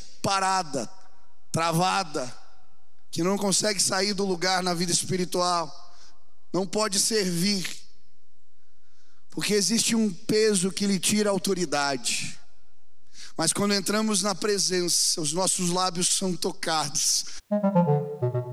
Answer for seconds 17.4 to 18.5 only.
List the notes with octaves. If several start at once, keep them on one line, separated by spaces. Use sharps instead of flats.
G#3
G3
F3
D3
B2
B2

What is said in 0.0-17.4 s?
parada, travada, que não consegue sair do lugar na vida espiritual, não pode servir, porque existe um peso que lhe tira autoridade. Mas quando entramos na presença, os nossos lábios são tocados